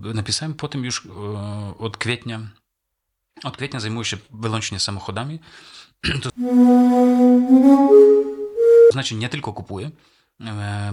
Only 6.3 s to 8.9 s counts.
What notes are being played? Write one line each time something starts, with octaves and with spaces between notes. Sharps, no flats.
B3
C4
C#4
G#4
A#4